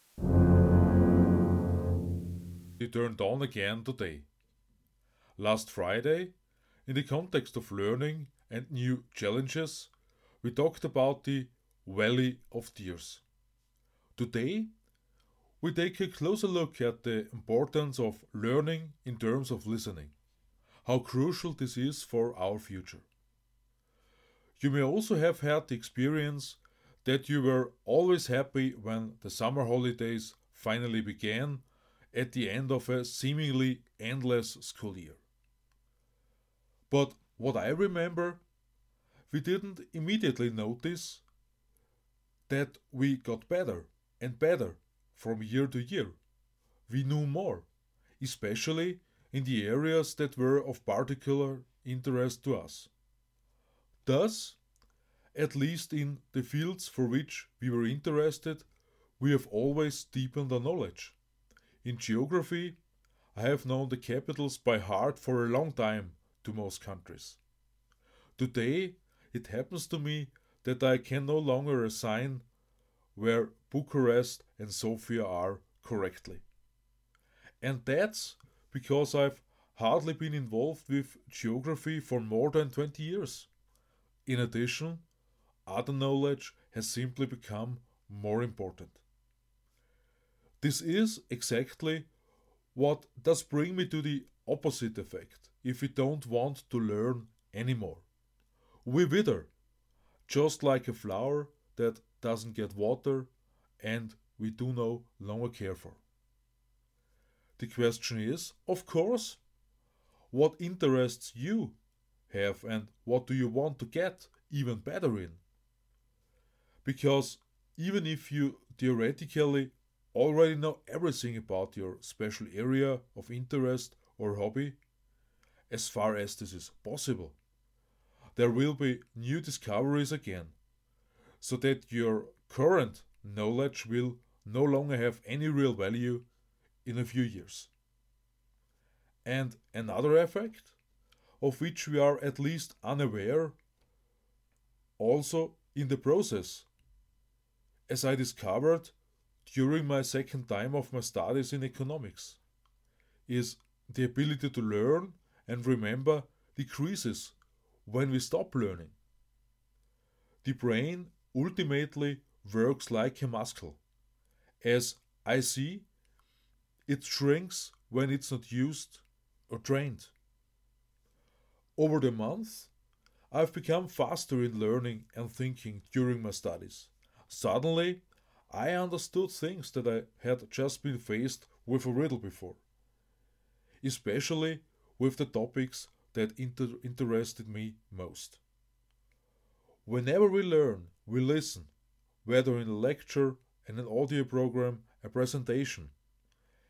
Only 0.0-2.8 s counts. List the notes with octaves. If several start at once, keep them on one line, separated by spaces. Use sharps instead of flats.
F#1 F2